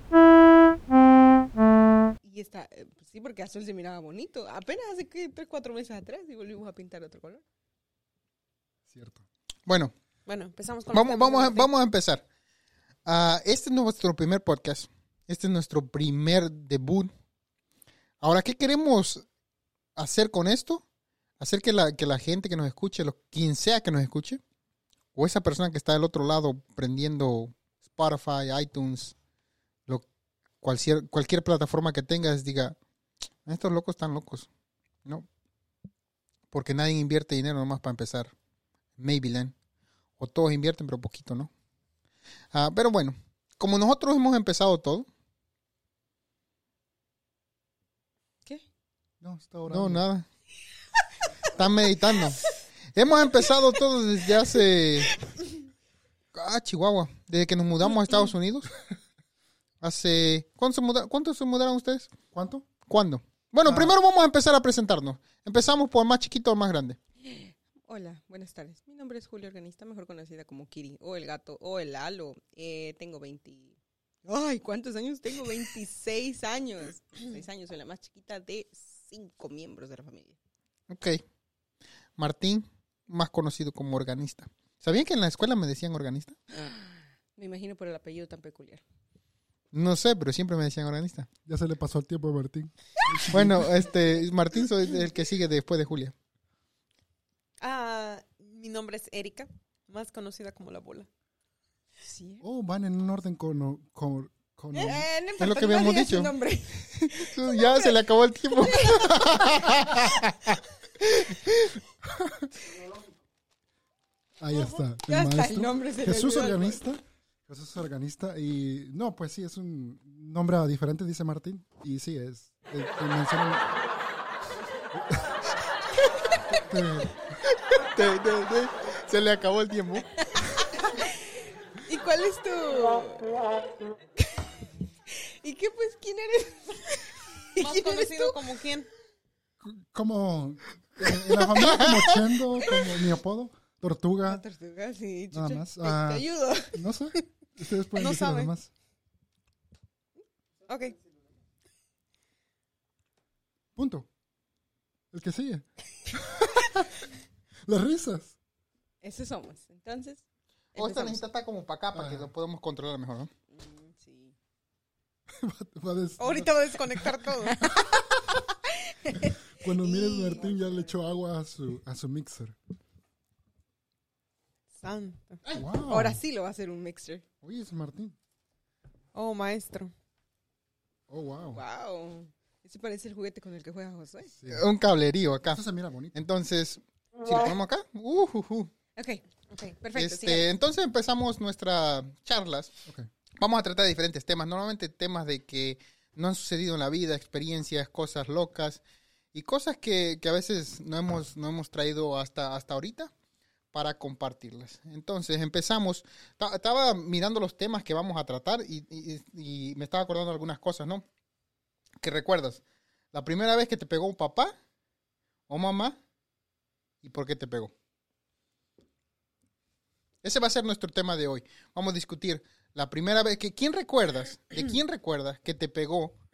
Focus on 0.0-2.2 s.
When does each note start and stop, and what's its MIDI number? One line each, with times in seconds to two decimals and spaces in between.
0.13 0.69 64
0.90 1.41 60
1.56 2.07 57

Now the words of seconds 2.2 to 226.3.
Y está, eh, pues sí, porque azul se miraba bonito. Apenas hace que tres, cuatro meses atrás y volvimos a pintar otro color. Cierto. Bueno, Bueno, empezamos con los vamos, vamos, a, vamos a empezar. Ah, este es nuestro primer podcast. Este es nuestro primer debut. Ahora, ¿qué queremos hacer con esto? Hacer que la, que la gente que nos escuche, lo- quien sea que nos escuche, o esa persona que está del otro lado prendiendo Spotify, iTunes, lo, cualquier, cualquier plataforma que tengas, diga, estos locos están locos. No. Porque nadie invierte dinero nomás para empezar. Maybe O todos invierten, pero poquito, ¿no? Ah, pero bueno, como nosotros hemos empezado todo, ¿Qué? No, está orando. no, nada. Están meditando. hemos empezado todo desde hace. Ah, Chihuahua. Desde que nos mudamos a Estados Unidos. Hace. ¿Cuánto se, muda- cuánto se mudaron ustedes? ¿Cuánto? ¿Cuándo? Bueno, Ah. primero vamos a empezar a presentarnos. Empezamos por el más chiquito al más grande. Hola, buenas tardes. Mi nombre es Julia Organista, mejor conocida como Kiri, o el gato, o el halo. Eh, tengo 20... Ay, ¿cuántos años tengo? 26 años. 6 años, soy la más chiquita de cinco miembros de la familia. Ok. Martín, más conocido como organista. ¿Sabían que en la escuela me decían organista? Me imagino por el apellido tan peculiar. No sé, pero siempre me decían organista. Ya se le pasó el tiempo a Martín. Bueno, este Martín soy el que sigue después de Julia. Ah, mi nombre es Erika, más conocida como la bola. Sí. Oh, van en un orden con... con, con- Eh, no importa, lo que habíamos dicho. nombre. Ya se le acabó el tiempo. Ahí está. Ya el maestro. el nombre se Jesús organista. Jesús organista. Y no, pues sí, es un nombre diferente, dice Martín. Y sí, es. te- te mencionan- Te- Te- te- te- Se le acabó el tiempo. ¿Y cuál es tu...? ¿Y qué pues? ¿Quién eres? Más ¿Quién eres conocido tú? como quién? como eh, en la familia como Chendo, como mi apodo, Tortuga, Tortuga, sí, Nada chucha. más. Te- Ah. Te ayudo. no sé, ustedes pueden No decir sabe. además. Ok. Punto. El que sigue. Las risas. Esos somos. Entonces, O esta necesita estar como para acá para que Ah. lo podamos controlar mejor, ¿no? Mm, Sí. Va a des- Ahorita va a desconectar todo. Cuando mires Martín ya le echó agua a su, a su mixer. Santo. Wow. Ahora sí lo va a hacer un mixer. Oye, es Martín. Oh, maestro. Oh, wow. Wow. Ese parece el juguete con el que juega José. Sí. Un cablerío acá. Eso se mira bonito. Entonces, si lo ponemos acá, uh, uh, uh. Ok, ok, perfecto. Este, entonces empezamos nuestras charlas. Ok. Vamos a tratar de diferentes temas. Normalmente temas de que no han sucedido en la vida, experiencias, cosas locas y cosas que, que a veces no hemos, no hemos traído hasta, hasta ahorita para compartirlas. Entonces empezamos. Ta- Estaba mirando los temas que vamos a tratar y, me estaba acordando algunas cosas, ¿no? Que recuerdas. La primera vez que te pegó un papá o mamá y por qué te pegó. Ese va a ser nuestro tema de hoy. Vamos a discutir la primera vez que quién recuerdas, de quién recuerdas que te pegó